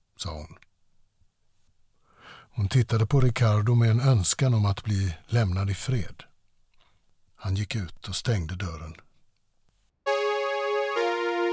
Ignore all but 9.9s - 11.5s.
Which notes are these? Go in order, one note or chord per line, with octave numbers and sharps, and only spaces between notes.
G#4 C#5
F4 A#4